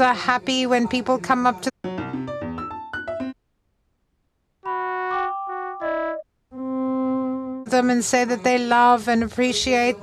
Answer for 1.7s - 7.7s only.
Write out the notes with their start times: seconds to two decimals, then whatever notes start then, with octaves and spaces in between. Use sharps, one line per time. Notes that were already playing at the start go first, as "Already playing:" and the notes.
1.84 F#3
1.98 C2
2.13 C3
2.27 D5
2.41 E2
2.58 E6
2.71 A5
2.93 F#6
3.08 E5
3.20 C4
4.66 F#4 B5
5.11 G5 D6
5.48 F#4
5.82 E4 D5 D#5
6.55 C4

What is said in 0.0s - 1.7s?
are happy when people come up to